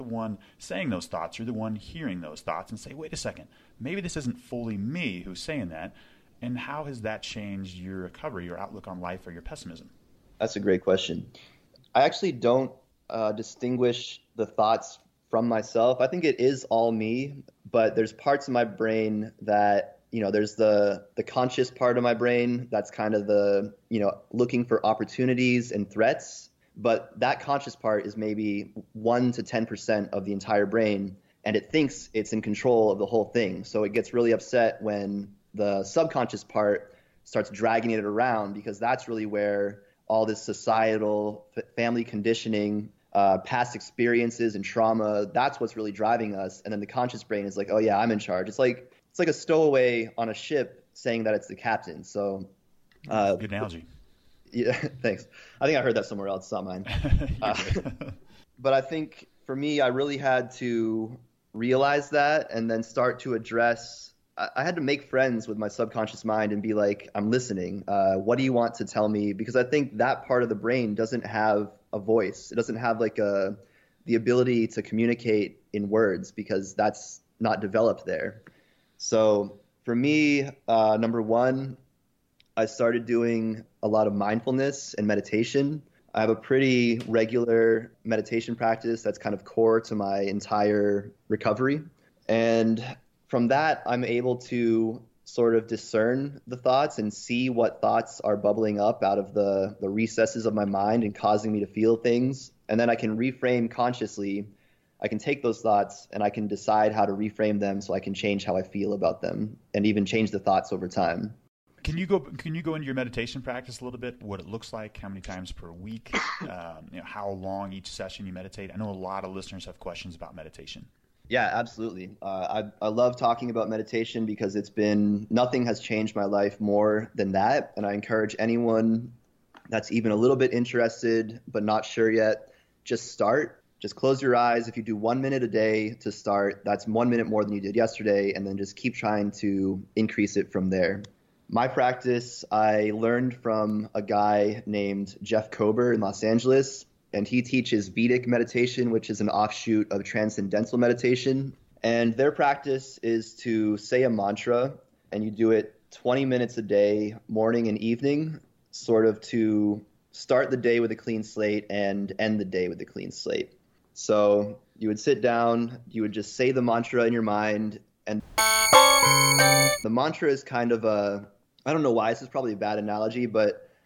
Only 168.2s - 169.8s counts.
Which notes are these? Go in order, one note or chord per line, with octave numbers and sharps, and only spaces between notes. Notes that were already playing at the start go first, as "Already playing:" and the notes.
A3 C#7
C#4 C5 D5 A5 C#6
C#3 A4 B4 C6
C4 D5 G5